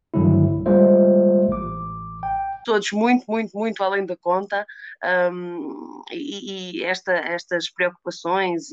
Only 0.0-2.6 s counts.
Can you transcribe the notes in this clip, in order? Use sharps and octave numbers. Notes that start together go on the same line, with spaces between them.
G2 D3 D#3 F#3 A3 E4
B1
G3 G#3 A#3 F4 C5 E5
A1 D6
G5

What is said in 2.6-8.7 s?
todos muito, muito, muito além da conta, um, e, e esta, estas preocupações